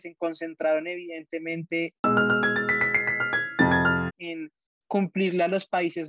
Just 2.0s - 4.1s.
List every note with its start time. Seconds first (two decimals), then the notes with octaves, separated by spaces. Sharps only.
2.04 B2 G#3 E6
2.17 F6
2.30 F6
2.43 G#6
2.56 A6
2.69 B6
2.81 B6
2.95 C7
3.07 B6
3.20 F6
3.33 G#6
3.59 F2 C3 F3 A6
3.71 G#6
3.85 F6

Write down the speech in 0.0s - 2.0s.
se concentraron evidentemente